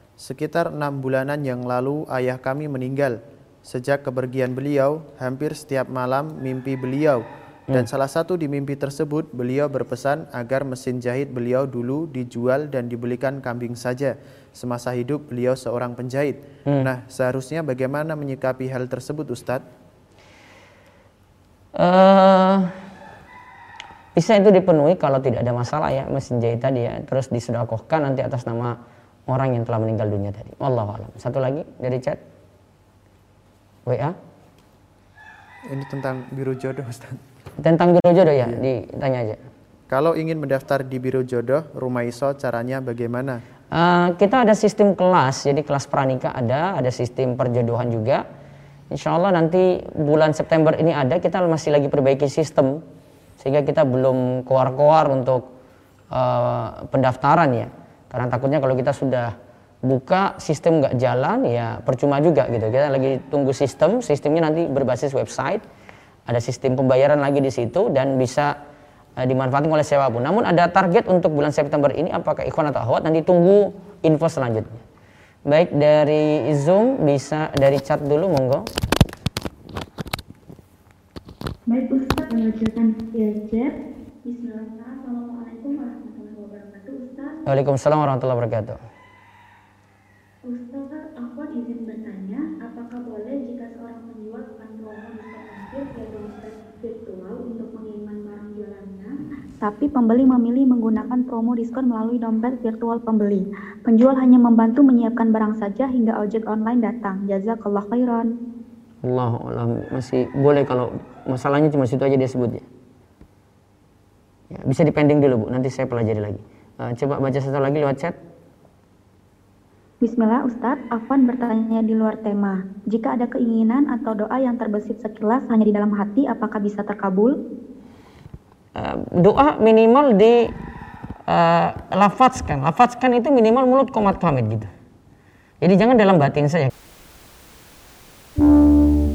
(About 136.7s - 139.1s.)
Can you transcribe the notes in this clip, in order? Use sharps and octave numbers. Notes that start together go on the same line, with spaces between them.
D2 D4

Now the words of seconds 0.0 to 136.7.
Sekitar enam bulanan yang lalu ayah kami meninggal. Sejak kepergian beliau, hampir setiap malam mimpi beliau. Dan hmm. salah satu di mimpi tersebut, beliau berpesan agar mesin jahit beliau dulu dijual dan dibelikan kambing saja semasa hidup beliau seorang penjahit. Hmm. Nah, seharusnya bagaimana menyikapi hal tersebut, Ustadz? Uh, bisa itu dipenuhi kalau tidak ada masalah ya mesin jahit tadi ya. Terus disedakohkan nanti atas nama orang yang telah meninggal dunia tadi. Wallahu alam. Satu lagi dari chat. WA. Ini tentang biru jodoh, Ustaz. Tentang biru jodoh ya, iya. ditanya aja. Kalau ingin mendaftar di biru jodoh, rumah iso caranya bagaimana? Uh, kita ada sistem kelas, jadi kelas pranikah ada, ada sistem perjodohan juga. Insya Allah nanti bulan September ini ada, kita masih lagi perbaiki sistem sehingga kita belum keluar-keluar untuk uh, pendaftaran ya. Karena takutnya kalau kita sudah buka sistem nggak jalan ya percuma juga gitu. Kita lagi tunggu sistem, sistemnya nanti berbasis website, ada sistem pembayaran lagi di situ dan bisa uh, dimanfaatkan oleh siapa pun. Namun ada target untuk bulan September ini apakah ikhwan atau akhwat nanti tunggu info selanjutnya. Baik dari Zoom bisa dari chat dulu monggo. Baik Ustaz mengajarkan via chat. Assalamualaikum warahmatullahi wabarakatuh Ustaz. Waalaikumsalam warahmatullahi wabarakatuh. Ustaz, aku izin bertanya, apakah boleh jika seorang penjual akan promo diskon via dompet virtual untuk mengirimkan barang jualannya, tapi pembeli memilih menggunakan promo diskon melalui dompet virtual pembeli. Penjual hanya membantu menyiapkan barang saja hingga ojek online datang. Jazakallah khairan. Allah Allah masih boleh kalau masalahnya cuma situ aja dia sebut ya. ya bisa dipending dulu bu, nanti saya pelajari lagi. Uh, coba baca satu lagi lewat chat. Bismillah Ustadz, Afwan bertanya di luar tema. Jika ada keinginan atau doa yang terbesit sekilas hanya di dalam hati, apakah bisa terkabul? Uh, doa minimal di uh, lafazkan. Lafazkan itu minimal mulut komat pamit gitu. Jadi jangan dalam batin saja.